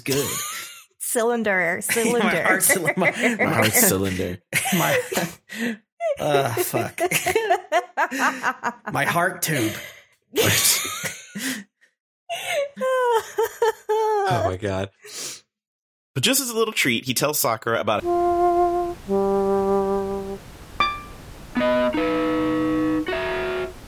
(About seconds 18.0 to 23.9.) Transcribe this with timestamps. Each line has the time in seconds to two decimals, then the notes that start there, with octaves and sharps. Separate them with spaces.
18.02 F4
19.07 G3
20.80 D6
21.57 B3 D#5
21.94 D#4 B4
23.08 F#4 E5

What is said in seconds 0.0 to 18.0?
good. Cylinder, cylinder. my heart, cylinder. My, My heart cylinder. my uh, fuck. my heart tube. Oh my god. But just as a little treat, he tells Sakura about